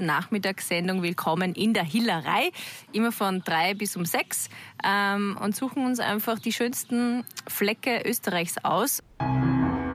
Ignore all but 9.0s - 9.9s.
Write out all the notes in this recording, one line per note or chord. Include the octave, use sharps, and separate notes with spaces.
C2 G#5
C3 E3
E2